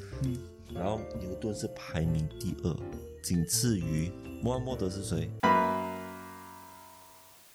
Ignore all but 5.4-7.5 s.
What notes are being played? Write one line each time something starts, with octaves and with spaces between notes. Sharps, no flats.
F#2 A#3 B4 B5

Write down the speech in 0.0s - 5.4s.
嗯，然后牛顿是排名第二，仅次于穆罕默德是谁？